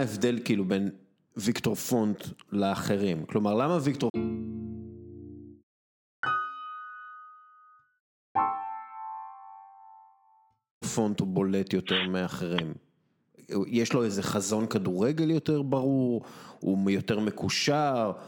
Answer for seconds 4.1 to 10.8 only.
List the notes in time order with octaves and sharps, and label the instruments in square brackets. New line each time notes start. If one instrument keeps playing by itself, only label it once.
[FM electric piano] F2 A#2 A3 D4 F4
[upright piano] D#6 F#6
G5 A5 C6 C#6 E6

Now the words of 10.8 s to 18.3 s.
פונט הוא בולט יותר מאחרים? יש לו איזה חזון כדורגל יותר ברור, הוא יותר מקושר,